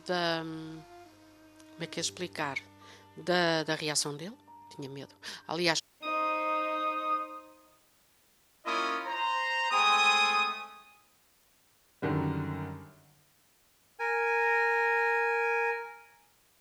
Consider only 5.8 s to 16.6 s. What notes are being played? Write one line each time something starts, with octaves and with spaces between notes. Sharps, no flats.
D#4 C5 D#6
A#3 C#4 E4 F4 D#5 D#6
C5 A#5
G#3 A3 C4 G#5 D#6
F#2 D3 D#3 G3
A#4 G#5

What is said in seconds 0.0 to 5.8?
da. Hum, como é que é explicar? Da, da reação dele. Tinha medo. Aliás,